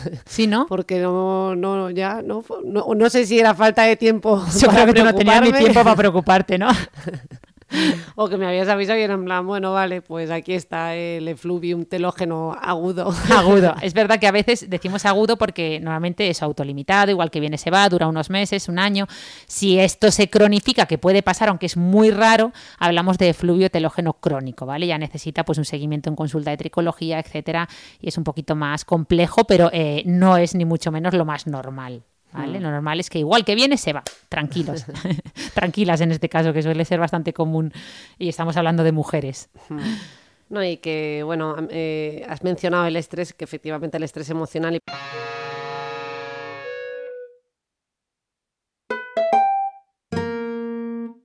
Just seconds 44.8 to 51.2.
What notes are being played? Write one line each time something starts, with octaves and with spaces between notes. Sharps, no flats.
C#5 F5
A#4
B4
B4
E5
G5
A#3 A#4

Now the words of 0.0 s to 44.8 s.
sí, ¿no? Porque no, no, ya, no, no, no sé si era falta de tiempo. Tú no tenías ni tiempo para preocuparte, ¿no? O que me habías avisado y era en plan, bueno, vale, pues aquí está el efluvium telógeno agudo. Agudo. Es verdad que a veces decimos agudo porque normalmente es autolimitado, igual que viene se va, dura unos meses, un año. Si esto se cronifica, que puede pasar, aunque es muy raro, hablamos de efluvio telógeno crónico, ¿vale? Ya necesita pues un seguimiento en consulta de tricología, etcétera, y es un poquito más complejo, pero eh, no es ni mucho menos lo más normal. ¿Vale? Lo normal es que igual que viene se va, tranquilos, tranquilas en este caso, que suele ser bastante común. Y estamos hablando de mujeres. No, y que, bueno, eh, has mencionado el estrés, que efectivamente el estrés emocional, y